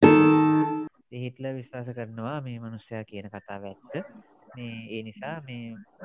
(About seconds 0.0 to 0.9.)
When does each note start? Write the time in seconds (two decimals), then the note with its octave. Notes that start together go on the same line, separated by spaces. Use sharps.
0.02 D#3 A4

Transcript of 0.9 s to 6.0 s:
හිටල විශ්වාස කරනවා මේ මනුස්සයා කියන කතාව ඇත්ත. මේ ඒ නිසා මේ